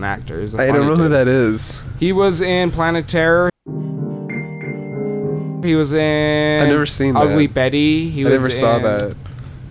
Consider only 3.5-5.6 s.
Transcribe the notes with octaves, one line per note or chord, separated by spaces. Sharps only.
C3 D#3 G3
D3 G3 A#3
D#3 G3 A#3 C7
D3 G3 A#3 C7
D3 G#3 C4
D#3 G3 C4